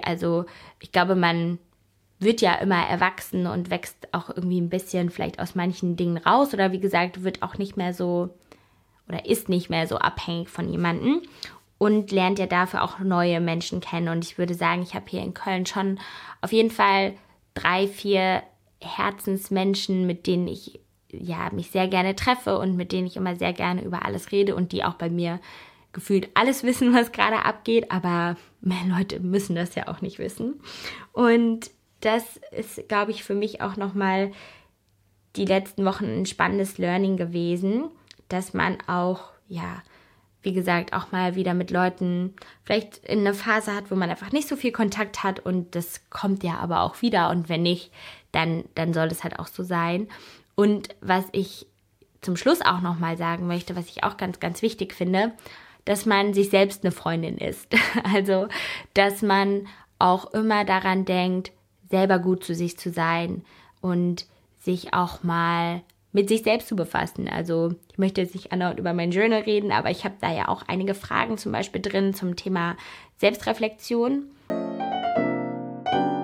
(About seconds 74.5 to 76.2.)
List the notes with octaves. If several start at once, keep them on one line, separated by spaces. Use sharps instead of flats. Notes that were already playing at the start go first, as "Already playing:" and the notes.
Already playing: F3 A3 C#4 D#5
G5
F#5
F5
C3 F3 A#3 D4 E5
F#5
C#3 F#3 B3 D4 G5